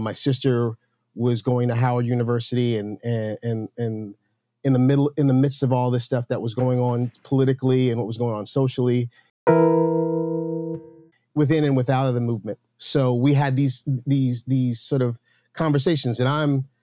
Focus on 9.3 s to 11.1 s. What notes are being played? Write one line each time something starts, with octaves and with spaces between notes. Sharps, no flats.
E3 E4 A#4 B4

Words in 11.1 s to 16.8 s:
within and without of the movement. So we had these these these sort of conversations, and I'm